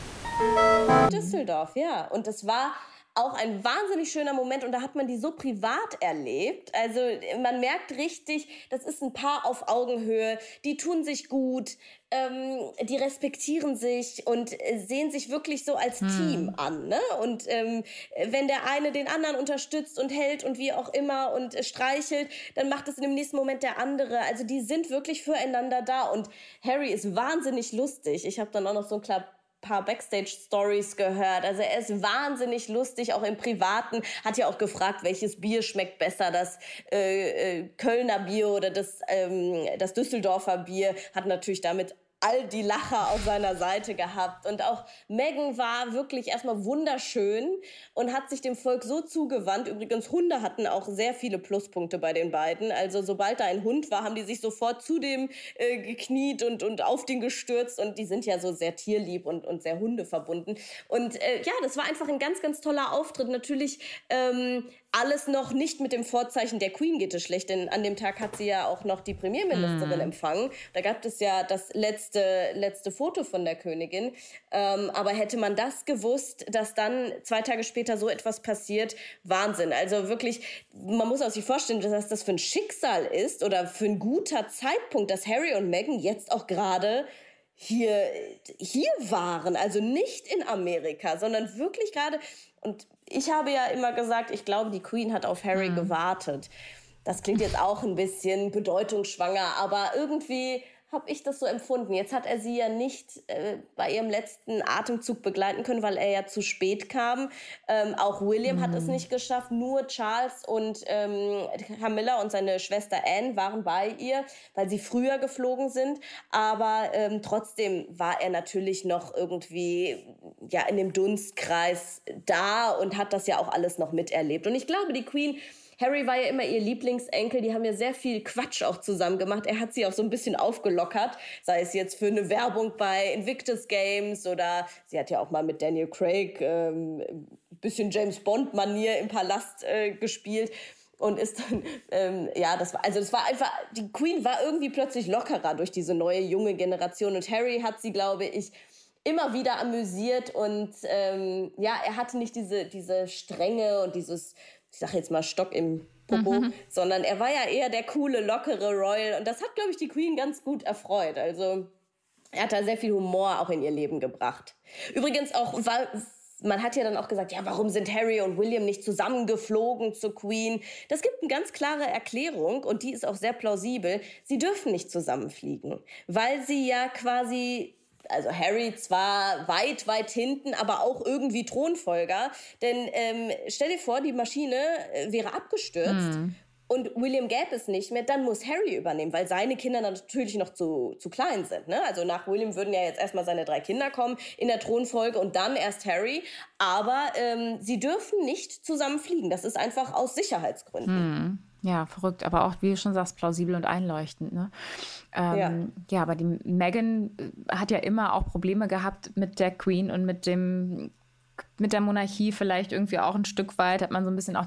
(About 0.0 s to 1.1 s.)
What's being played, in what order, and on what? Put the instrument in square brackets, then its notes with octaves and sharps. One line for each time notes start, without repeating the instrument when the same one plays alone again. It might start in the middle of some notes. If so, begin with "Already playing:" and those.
[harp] A#5
A#3 A4 A#4
[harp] C#5 [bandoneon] E5
[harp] D#5
[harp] C#2 E3 [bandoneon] B3 C4 E4